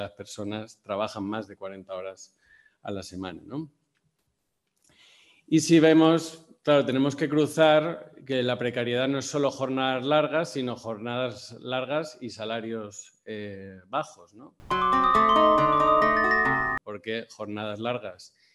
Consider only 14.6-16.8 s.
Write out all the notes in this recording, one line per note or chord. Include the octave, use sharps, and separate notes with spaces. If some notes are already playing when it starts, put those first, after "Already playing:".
F#3 C6
D6
C4 D6
D#6
A3 D6
C6
D#4
C6
D3 C6
D6
D#4
D#6
A3 A#6
A6
F#4
A#6
C3